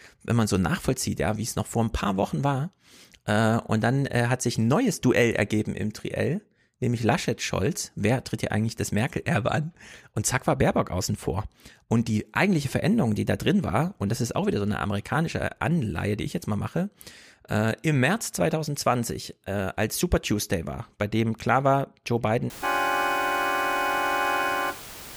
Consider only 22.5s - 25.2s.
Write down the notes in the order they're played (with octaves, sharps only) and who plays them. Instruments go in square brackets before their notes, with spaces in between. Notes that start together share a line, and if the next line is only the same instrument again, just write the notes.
[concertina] C#4 D4 F4 G4 F#5 G#5